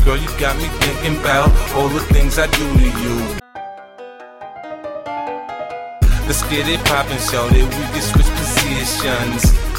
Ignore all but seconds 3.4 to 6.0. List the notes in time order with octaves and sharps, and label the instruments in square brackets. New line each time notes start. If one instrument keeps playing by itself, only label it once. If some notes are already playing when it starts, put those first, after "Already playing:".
Already playing: [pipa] B3
[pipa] G3 [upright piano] G5
[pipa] C3
B3
B2
[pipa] G#3 [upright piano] G5
[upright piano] F5
[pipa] D#4
[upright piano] D#5
[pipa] G#3 [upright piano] D5
[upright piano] D#5
[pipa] D4 [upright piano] F5
[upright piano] G#5
[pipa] B3 [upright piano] G5
[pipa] G#4 [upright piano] F5
[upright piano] D#5
[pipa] B3 [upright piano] F5